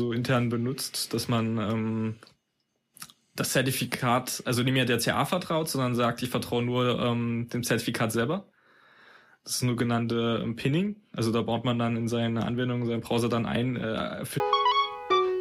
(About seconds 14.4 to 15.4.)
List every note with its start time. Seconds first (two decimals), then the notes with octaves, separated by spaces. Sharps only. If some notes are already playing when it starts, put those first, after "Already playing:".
Already playing: G#4 B4
14.53 C#6
14.65 B5
14.72 C#6
15.10 F#4 D6